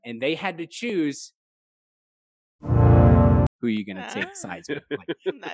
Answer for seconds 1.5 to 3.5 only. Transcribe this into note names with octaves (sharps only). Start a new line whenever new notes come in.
C2 F2 A#2 D3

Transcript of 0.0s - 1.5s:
and they had to choose